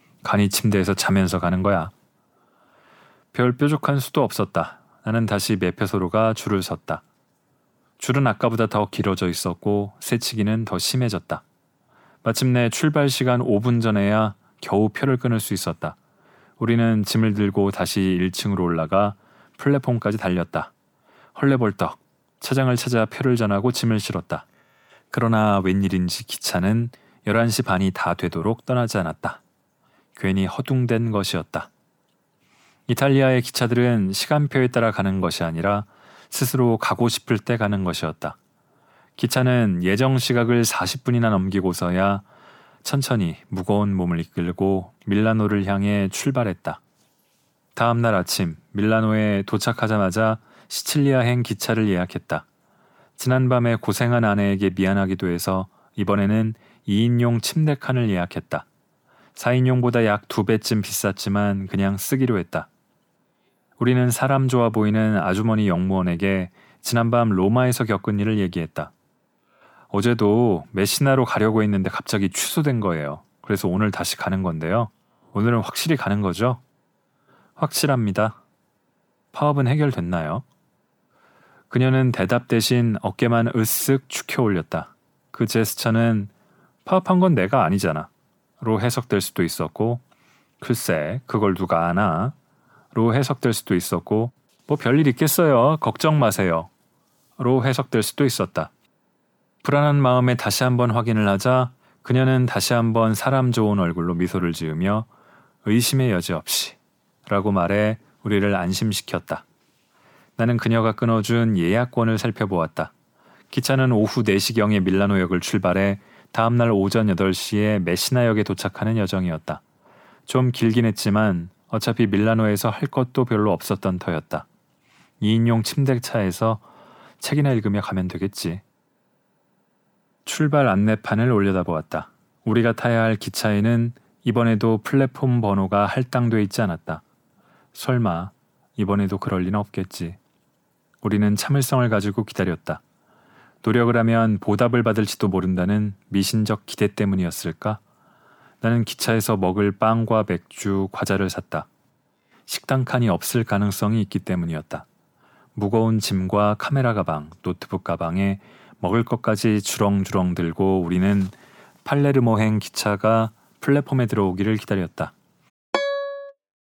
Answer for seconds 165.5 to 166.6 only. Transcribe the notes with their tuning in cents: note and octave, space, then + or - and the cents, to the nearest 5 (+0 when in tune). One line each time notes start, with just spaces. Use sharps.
C#5 +20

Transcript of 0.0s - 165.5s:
간이 침대에서 자면서 가는 거야. 별 뾰족한 수도 없었다. 나는 다시 매표소로가 줄을 섰다. 줄은 아까보다 더 길어져 있었고 새치기는 더 심해졌다. 마침내 출발 시간 5분 전에야 겨우 표를 끊을 수 있었다. 우리는 짐을 들고 다시 1층으로 올라가 플랫폼까지 달렸다. 헐레벌떡 차장을 찾아 표를 전하고 짐을 실었다. 그러나 웬일인지 기차는 11시 반이 다 되도록 떠나지 않았다. 괜히 허둥댄 것이었다. 이탈리아의 기차들은 시간표에 따라 가는 것이 아니라 스스로 가고 싶을 때 가는 것이었다. 기차는 예정 시각을 40분이나 넘기고서야 천천히 무거운 몸을 이끌고 밀라노를 향해 출발했다. 다음 날 아침 밀라노에 도착하자마자 시칠리아행 기차를 예약했다. 지난밤에 고생한 아내에게 미안하기도 해서 이번에는 2인용 침대 칸을 예약했다. 4인용보다 약두 배쯤 비쌌지만 그냥 쓰기로 했다. 우리는 사람 좋아 보이는 아주머니 영무원에게 지난밤 로마에서 겪은 일을 얘기했다. 어제도 메시나로 가려고 했는데 갑자기 취소된 거예요. 그래서 오늘 다시 가는 건데요. 오늘은 확실히 가는 거죠? 확실합니다. 파업은 해결됐나요? 그녀는 대답 대신 어깨만 으쓱 축혀 올렸다. 그 제스처는 파업한 건 내가 아니잖아. 로 해석될 수도 있었고, 글쎄, 그걸 누가 아나? 로 해석될 수도 있었고, 뭐 별일 있겠어요. 걱정 마세요. 로 해석될 수도 있었다. 불안한 마음에 다시 한번 확인을 하자 그녀는 다시 한번 사람 좋은 얼굴로 미소를 지으며 의심의 여지 없이 라고 말해 우리를 안심시켰다. 나는 그녀가 끊어준 예약권을 살펴보았다. 기차는 오후 4시경에 밀라노역을 출발해 다음날 오전 8시에 메시나역에 도착하는 여정이었다. 좀 길긴 했지만 어차피 밀라노에서 할 것도 별로 없었던 터였다. 2인용 침대차에서 책이나 읽으며 가면 되겠지. 출발 안내판을 올려다보았다. 우리가 타야 할 기차에는 이번에도 플랫폼 번호가 할당돼 있지 않았다. 설마 이번에도 그럴 리는 없겠지. 우리는 참을성을 가지고 기다렸다. 노력을 하면 보답을 받을지도 모른다는 미신적 기대 때문이었을까? 나는 기차에서 먹을 빵과 맥주, 과자를 샀다. 식당 칸이 없을 가능성이 있기 때문이었다. 무거운 짐과 카메라 가방, 노트북 가방에 먹을 것까지 주렁주렁 들고 우리는 팔레르모행 기차가 플랫폼에 들어오기를 기다렸다.